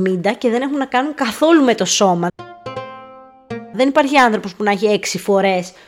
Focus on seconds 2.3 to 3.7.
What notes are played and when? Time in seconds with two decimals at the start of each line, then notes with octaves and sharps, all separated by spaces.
2.39 F4
2.66 C4
2.76 C4
3.50 A#3